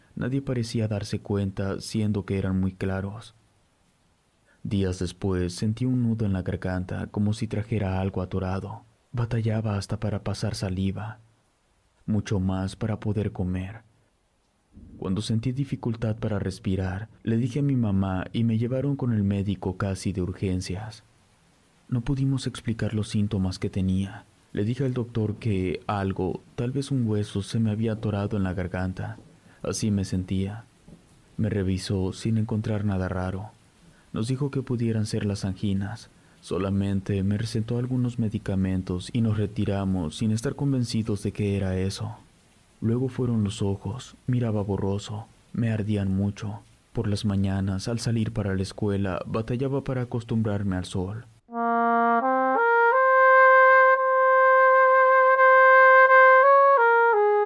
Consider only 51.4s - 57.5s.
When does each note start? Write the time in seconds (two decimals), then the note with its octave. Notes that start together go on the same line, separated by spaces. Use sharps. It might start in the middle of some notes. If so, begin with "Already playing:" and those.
51.51 A#3
52.22 C4
52.57 A#4
52.92 C5
53.97 C5
55.37 C5
56.08 C5
56.43 C#5
56.77 A#4
57.13 G#4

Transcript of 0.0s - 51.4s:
nadie parecía darse cuenta siendo que eran muy claros. Días después sentí un nudo en la garganta como si trajera algo atorado. Batallaba hasta para pasar saliva, mucho más para poder comer. Cuando sentí dificultad para respirar, le dije a mi mamá y me llevaron con el médico casi de urgencias. No pudimos explicar los síntomas que tenía. Le dije al doctor que algo, tal vez un hueso, se me había atorado en la garganta. Así me sentía. Me revisó sin encontrar nada raro. Nos dijo que pudieran ser las anginas. Solamente me recetó algunos medicamentos y nos retiramos sin estar convencidos de que era eso. Luego fueron los ojos, miraba borroso, me ardían mucho. Por las mañanas, al salir para la escuela, batallaba para acostumbrarme al sol.